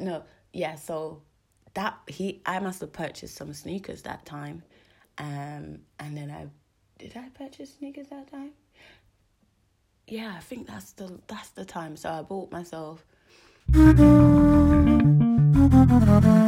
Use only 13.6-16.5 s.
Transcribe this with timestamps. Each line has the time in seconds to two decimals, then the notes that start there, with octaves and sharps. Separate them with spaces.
13.69 C2
13.75 D#4
13.86 B2
13.97 F#3 D4
14.19 E1
14.36 E1
14.53 E1
14.71 D2
14.87 A#3
15.04 D3
15.20 A#3
15.38 D3
15.54 E1 C#4
15.71 E1 C4
15.88 E1 B3
16.00 A3
16.06 E1 G#3
16.22 F3 A3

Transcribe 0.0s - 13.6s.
no, yeah. So that he, I must have purchased some sneakers that time, um, and then I did I purchase sneakers that time? Yeah, I think that's the that's the time. So I bought myself